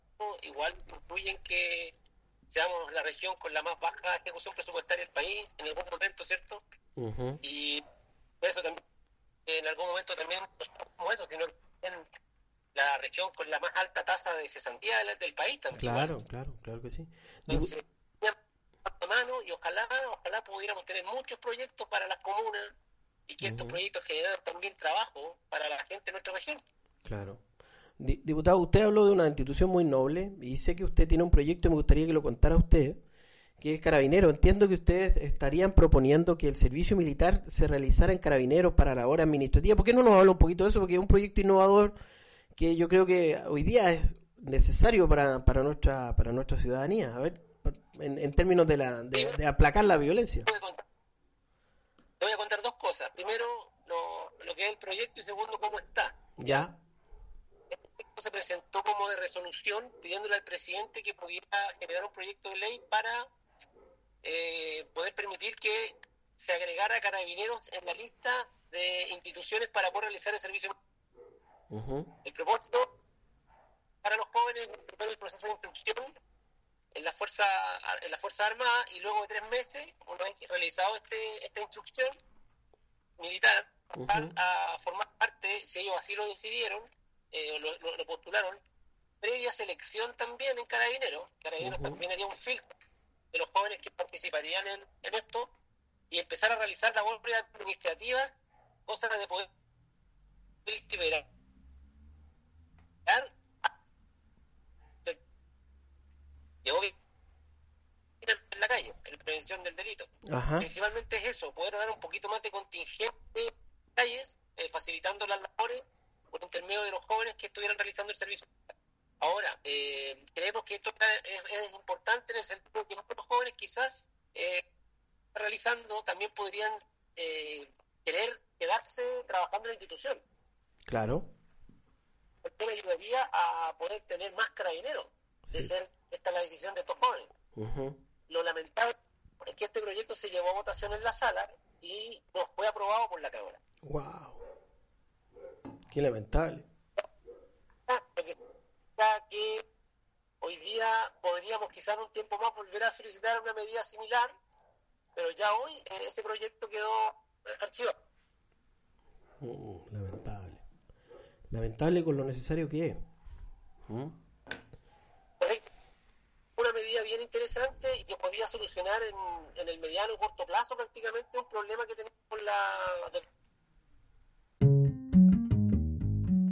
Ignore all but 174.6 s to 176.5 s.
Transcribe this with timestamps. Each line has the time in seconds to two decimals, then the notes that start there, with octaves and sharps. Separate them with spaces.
174.61 C#3
174.87 C4
175.13 F#3
175.32 A#3
175.51 G#2
175.72 D#2
176.01 G#1
176.27 F#3